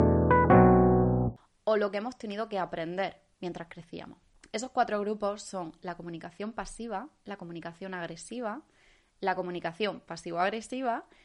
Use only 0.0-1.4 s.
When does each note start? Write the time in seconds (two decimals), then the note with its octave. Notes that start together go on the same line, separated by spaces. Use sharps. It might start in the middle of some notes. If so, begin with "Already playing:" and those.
Already playing: E2 B2 A3 D4
0.31 B4
0.50 B1 B2 F#3 C4 F#4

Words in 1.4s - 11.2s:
o lo que hemos tenido que aprender mientras crecíamos. Esos cuatro grupos son la comunicación pasiva, la comunicación agresiva, la comunicación pasivo-agresiva